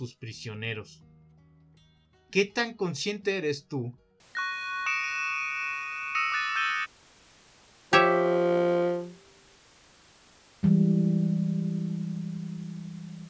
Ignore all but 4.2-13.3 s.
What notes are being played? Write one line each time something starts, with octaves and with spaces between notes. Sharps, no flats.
C#6 F#6 A#6
C#6 D#6 C#7 D7 E7
D#7
D#6 E6 A#6 C#7 D#7 E7
D6 D#6 F#6 A6 D#7
E6 G6 A6 D#7 G7
F3 G4 C#5 E5
E3 G3 G#3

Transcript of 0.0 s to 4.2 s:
sus prisioneros. ¿Qué tan consciente eres tú